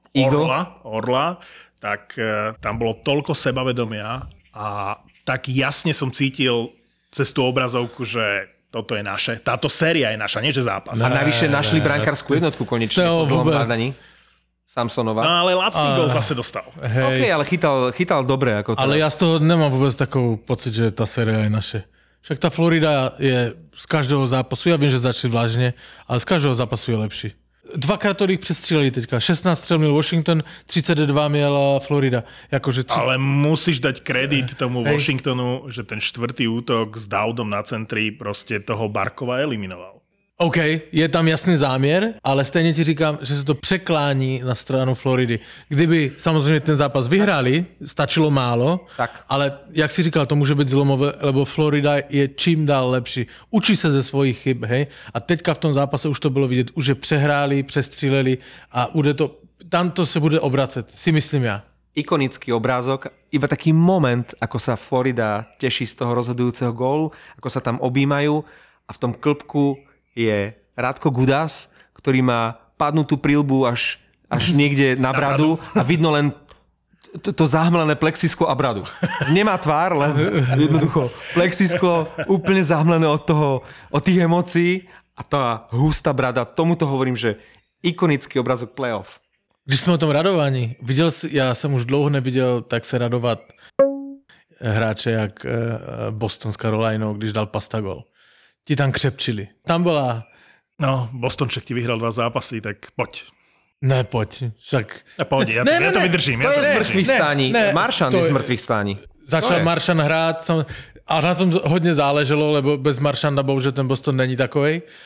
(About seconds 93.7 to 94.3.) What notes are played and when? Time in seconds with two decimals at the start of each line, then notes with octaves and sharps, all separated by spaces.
93.79 C#4